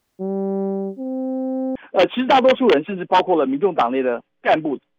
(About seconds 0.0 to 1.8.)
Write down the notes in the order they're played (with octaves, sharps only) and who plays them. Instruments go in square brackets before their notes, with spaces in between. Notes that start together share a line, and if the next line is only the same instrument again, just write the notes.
[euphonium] G3
C4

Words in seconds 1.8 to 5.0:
呃，其实大多数人，甚至包括了民众党内的干部，